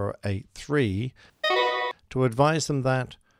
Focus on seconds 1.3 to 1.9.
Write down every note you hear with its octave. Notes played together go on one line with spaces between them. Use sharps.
D#5
F#4
B4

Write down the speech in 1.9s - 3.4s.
to advise them that